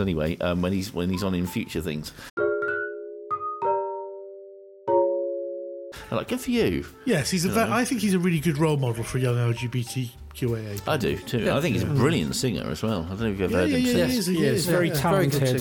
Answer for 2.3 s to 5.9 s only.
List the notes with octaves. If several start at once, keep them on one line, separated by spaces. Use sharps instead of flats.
F4 G#4 B4 D5 F6
F6
F#6
D#6
G4 B4 D5 A#5
F4 G#4 C#5 A#5